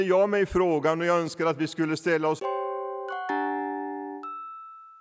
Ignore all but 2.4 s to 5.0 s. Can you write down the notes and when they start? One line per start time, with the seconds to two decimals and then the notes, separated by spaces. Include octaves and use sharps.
2.41 G4 C5 C#5 G5 C6
3.09 F#5 C#6 F#6
3.29 D4 G4 F#5 G#5 A#5 A6
4.23 E6